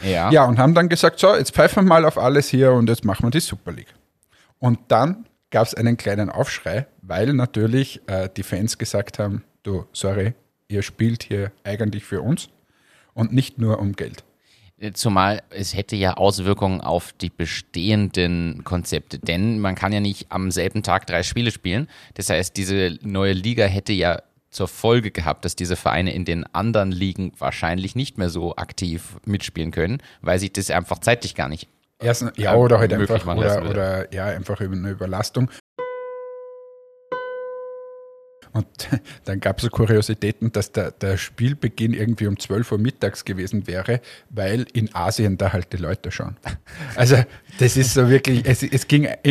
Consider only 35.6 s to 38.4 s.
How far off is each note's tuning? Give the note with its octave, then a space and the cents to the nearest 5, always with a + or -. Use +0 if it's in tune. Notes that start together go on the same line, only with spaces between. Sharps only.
B4 +25
B4 +35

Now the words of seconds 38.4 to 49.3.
Und dann gab es so Kuriositäten, dass der, der Spielbeginn irgendwie um 12 Uhr mittags gewesen wäre, weil in Asien da halt die Leute schauen. Also das ist so wirklich, es, es ging,